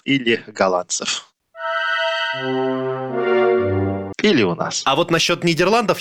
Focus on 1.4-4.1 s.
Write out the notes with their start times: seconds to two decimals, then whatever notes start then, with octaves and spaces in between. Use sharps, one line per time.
1.54 E5 A#5 F#6 G6
2.33 C3
3.07 A#3 F#4 A#4 D5 F5
3.57 G2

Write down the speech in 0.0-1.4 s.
или голландцев.